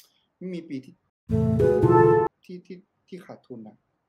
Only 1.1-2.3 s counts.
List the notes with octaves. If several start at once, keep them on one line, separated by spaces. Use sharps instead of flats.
E2 A2 C3 A3
F#4 G#4 B4
B2 D3 F3 E4 F4 A4 A5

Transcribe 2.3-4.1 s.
ที่ที่ที่ขาดทุนนะ